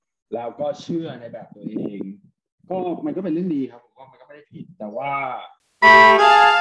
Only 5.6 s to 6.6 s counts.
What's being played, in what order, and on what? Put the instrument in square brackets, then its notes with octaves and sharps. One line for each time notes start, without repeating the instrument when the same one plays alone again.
[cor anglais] A3 [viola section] G4 [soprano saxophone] B5
[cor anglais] G#4 [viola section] F5 A5 [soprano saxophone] G#5